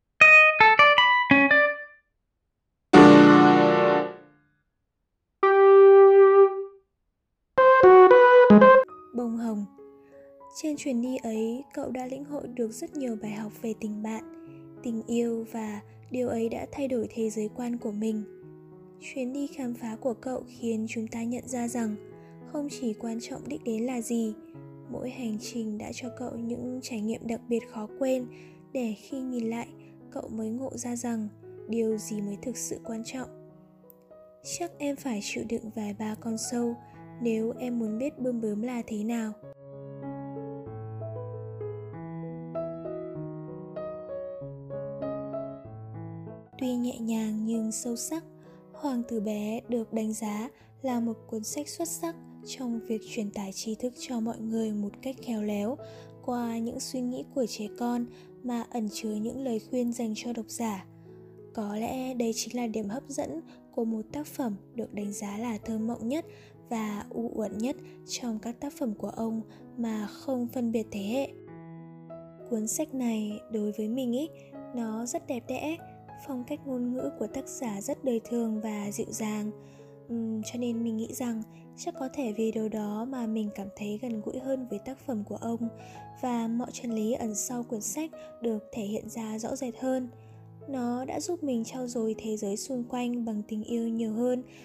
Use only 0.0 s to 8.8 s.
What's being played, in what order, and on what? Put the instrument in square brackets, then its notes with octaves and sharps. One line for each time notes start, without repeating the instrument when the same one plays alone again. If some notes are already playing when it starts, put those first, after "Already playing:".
[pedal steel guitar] D#5
A4
D5
B5
C#4
D5
[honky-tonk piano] A#2 D3 F3 G#3 D4 F#4
[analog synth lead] G4
[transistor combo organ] C5
F#4
B4
G#3
C5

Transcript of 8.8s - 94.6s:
Bông hồng trên chuyến đi ấy, cậu đã lĩnh hội được rất nhiều bài học về tình bạn, tình yêu và điều ấy đã thay đổi thế giới quan của mình. Chuyến đi khám phá của cậu khiến chúng ta nhận ra rằng không chỉ quan trọng đích đến là gì, mỗi hành trình đã cho cậu những trải nghiệm đặc biệt khó quên để khi nhìn lại, cậu mới ngộ ra rằng điều gì mới thực sự quan trọng. Chắc em phải chịu đựng vài ba con sâu nếu em muốn biết bươm bướm là thế nào. Tuy nhẹ nhàng nhưng sâu sắc. Hoàng tử bé được đánh giá là một cuốn sách xuất sắc trong việc truyền tải tri thức cho mọi người một cách khéo léo, qua những suy nghĩ của trẻ con mà ẩn chứa những lời khuyên dành cho độc giả. Có lẽ đây chính là điểm hấp dẫn của một tác phẩm được đánh giá là thơ mộng nhất và u uẩn nhất trong các tác phẩm của ông mà không phân biệt thế hệ. Cuốn sách này đối với mình ý, nó rất đẹp đẽ phong cách ngôn ngữ của tác giả rất đời thường và dịu dàng. Uhm, cho nên mình nghĩ rằng chắc có thể vì điều đó mà mình cảm thấy gần gũi hơn với tác phẩm của ông và mọi chân lý ẩn sau cuốn sách được thể hiện ra rõ rệt hơn. Nó đã giúp mình trau dồi thế giới xung quanh bằng tình yêu nhiều hơn